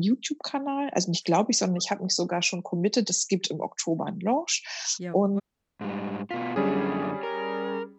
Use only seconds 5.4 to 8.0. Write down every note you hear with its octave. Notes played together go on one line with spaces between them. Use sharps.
G#2 G3
B2 F4 B6
F#2 D3 G3 C#4 G#4
A#4